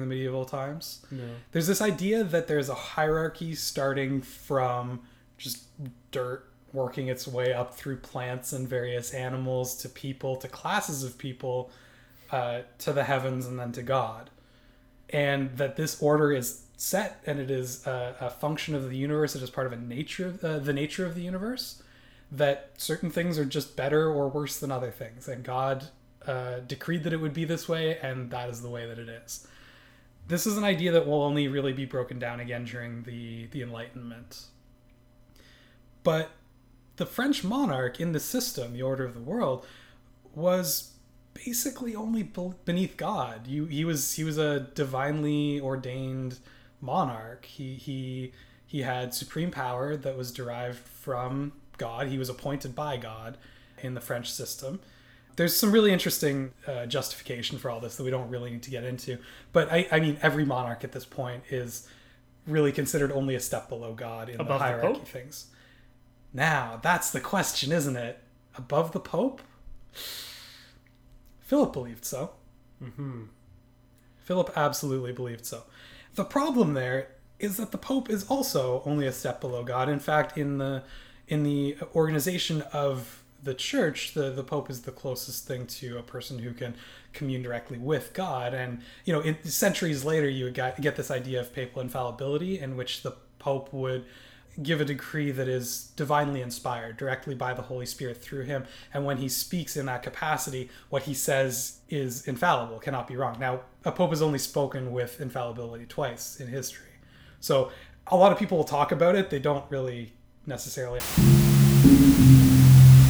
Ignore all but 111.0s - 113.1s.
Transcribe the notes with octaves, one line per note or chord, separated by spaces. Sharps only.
C#2
C#4
F1 C2